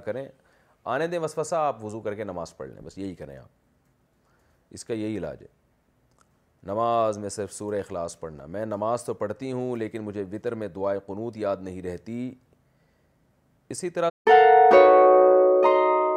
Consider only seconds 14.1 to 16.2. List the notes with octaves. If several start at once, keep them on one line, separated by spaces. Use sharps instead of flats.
A4 A#4 F5 F#5
D#4 F#4 B4 C#5
D#5 A#5 C6